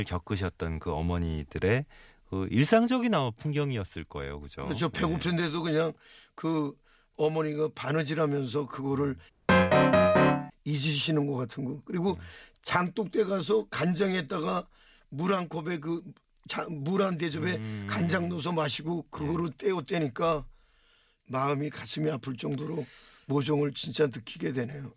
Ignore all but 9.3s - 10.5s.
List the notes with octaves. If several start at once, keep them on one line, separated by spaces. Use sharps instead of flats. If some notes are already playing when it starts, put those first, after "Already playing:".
F#2 C5
D3 F#3 C4 D#5
F#2 D#5
D3 F#3 C4